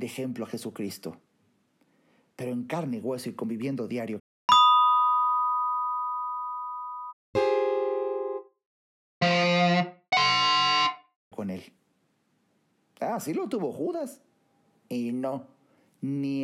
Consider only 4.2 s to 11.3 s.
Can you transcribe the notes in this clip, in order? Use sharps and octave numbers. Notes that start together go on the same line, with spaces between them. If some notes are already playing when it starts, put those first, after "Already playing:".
B5 D#6
F4 G4 G#4 C5
F3
F#5 C6